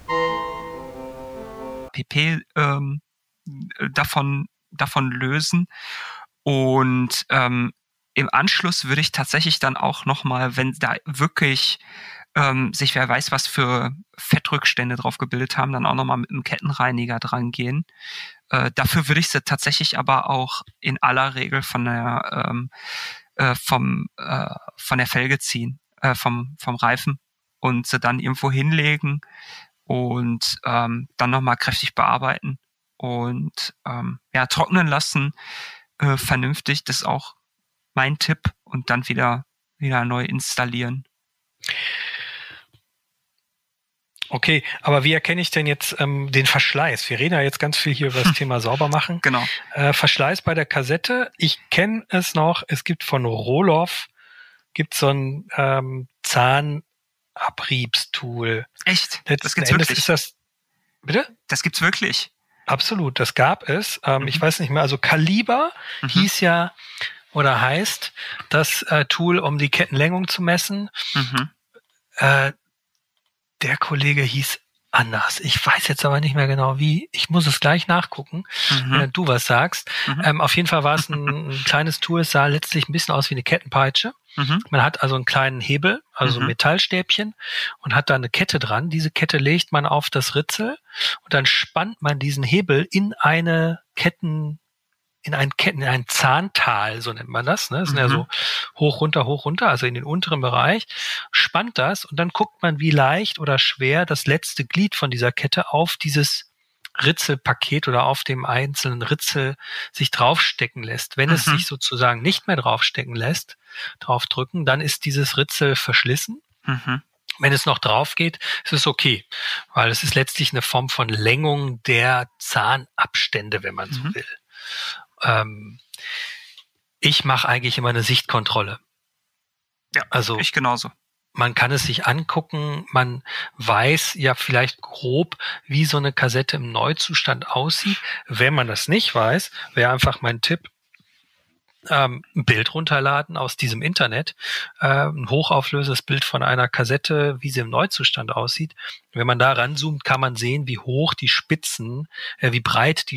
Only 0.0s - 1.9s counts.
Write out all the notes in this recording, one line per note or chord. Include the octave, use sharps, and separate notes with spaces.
E3 A#5 C6
A3
E3
C3
C3
C3
A3
C3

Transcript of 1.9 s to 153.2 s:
pp. Ähm, davon, davon lösen. Und ähm, im Anschluss würde ich tatsächlich dann auch nochmal, wenn da wirklich ähm, sich wer weiß, was für Fettrückstände drauf gebildet haben, dann auch nochmal mit einem Kettenreiniger dran gehen. Äh, dafür würde ich sie tatsächlich aber auch in aller Regel von der ähm, äh, vom äh, von der Felge ziehen, äh, vom vom Reifen und sie dann irgendwo hinlegen und ähm, dann nochmal kräftig bearbeiten und ähm, ja trocknen lassen, äh, vernünftig. Das ist auch mein Tipp und dann wieder wieder neu installieren. Okay, aber wie erkenne ich denn jetzt ähm, den Verschleiß? Wir reden ja jetzt ganz viel hier über das hm. Thema sauber machen. Genau. Äh, Verschleiß bei der Kassette. Ich kenne es noch. Es gibt von Roloff gibt so ein ähm, Zahnabriebstool. Echt? Letzten das gibt's Endes wirklich. Ist das, bitte? Das gibt's wirklich. Absolut, das gab es. Ähm, mhm. Ich weiß nicht mehr. Also Kaliber mhm. hieß ja oder heißt das äh, Tool, um die Kettenlängung zu messen. Mhm. Äh, der Kollege hieß anders. Ich weiß jetzt aber nicht mehr genau wie. Ich muss es gleich nachgucken, mhm. wenn du was sagst. Mhm. Ähm, auf jeden Fall war es ein, ein, kleines Tool. Es sah letztlich ein bisschen aus wie eine Kettenpeitsche. Mhm. Man hat also einen kleinen Hebel, also ein mhm. Metallstäbchen und hat da eine Kette dran. Diese Kette legt man auf das Ritzel und dann spannt man diesen Hebel in eine Ketten in ein Ketten, in ein Zahntal, so nennt man das. Ne? Das sind ja so mhm. hoch, runter, hoch, runter, also in den unteren Bereich, spannt das und dann guckt man, wie leicht oder schwer das letzte Glied von dieser Kette auf dieses Ritzelpaket oder auf dem einzelnen Ritzel sich draufstecken lässt. Wenn mhm. es sich sozusagen nicht mehr draufstecken lässt, draufdrücken, dann ist dieses Ritzel verschlissen. Mhm. Wenn es noch drauf geht, ist es okay, weil es ist letztlich eine Form von Längung der Zahnabstände, wenn man so mhm. will ähm, ich mache eigentlich immer eine Sichtkontrolle. Ja, also ich genauso. Man kann es sich angucken, man weiß ja vielleicht grob, wie so eine Kassette im Neuzustand aussieht. Wenn man das nicht weiß, wäre einfach mein Tipp, ähm, ein Bild runterladen aus diesem Internet, äh, ein hochauflösendes Bild von einer Kassette, wie sie im Neuzustand aussieht. Wenn man da ranzoomt, kann man sehen, wie hoch die Spitzen, äh, wie breit die